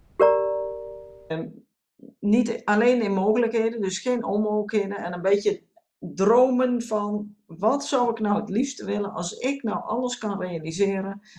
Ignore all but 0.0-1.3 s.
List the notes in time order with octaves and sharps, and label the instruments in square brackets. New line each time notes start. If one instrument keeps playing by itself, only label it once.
[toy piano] G4 A#4 D5 A#5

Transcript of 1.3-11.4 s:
niet alleen in mogelijkheden, dus geen onmogelijkheden. En een beetje dromen van wat zou ik nou het liefst willen als ik nou alles kan realiseren?